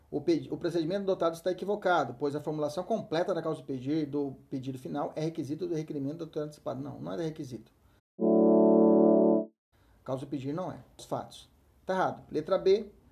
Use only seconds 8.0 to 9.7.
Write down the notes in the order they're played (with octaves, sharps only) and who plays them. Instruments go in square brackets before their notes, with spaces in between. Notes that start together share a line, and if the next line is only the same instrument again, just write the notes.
[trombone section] F#3 A3 D4 E4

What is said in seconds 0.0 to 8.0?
O, pedi... o procedimento adotado está equivocado, pois a formulação completa da causa de pedir do pedido final é requisito do requerimento da tutela antecipada. Não, não é requisito.